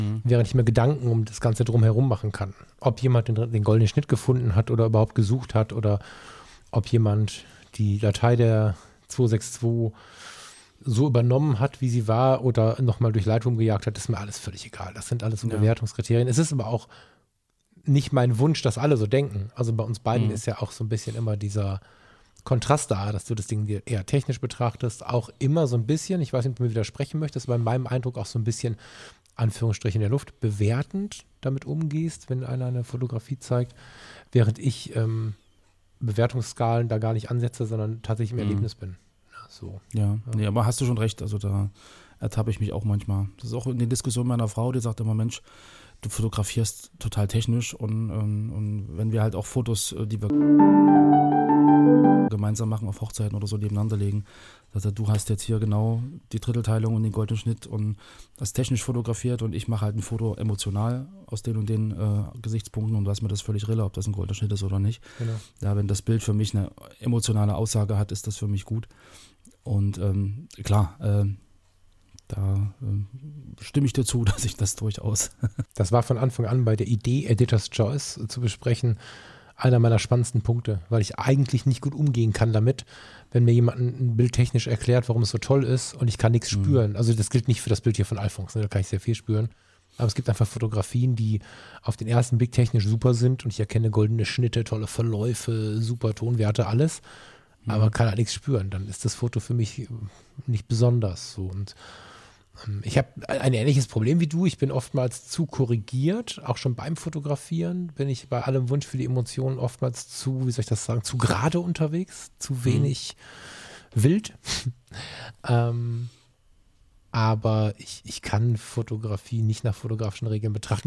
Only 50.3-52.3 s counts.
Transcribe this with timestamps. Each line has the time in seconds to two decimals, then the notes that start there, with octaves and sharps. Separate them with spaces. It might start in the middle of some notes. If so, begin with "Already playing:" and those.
Already playing: D3
50.41 D4
50.59 G3 A5
50.77 D3
50.88 G5
50.95 D3 F#5
51.13 D4 F#5
51.32 A3 G5
51.49 D3 A5
51.68 D3 G5
51.86 B3
52.04 G3 G5